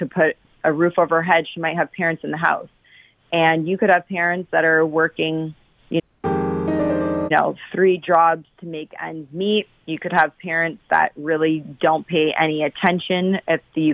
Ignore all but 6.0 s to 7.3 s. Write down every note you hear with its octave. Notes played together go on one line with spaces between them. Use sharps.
F2 D#3 G#3 G4 G5
D#4 D#5
D4 D5
C5
D4 D5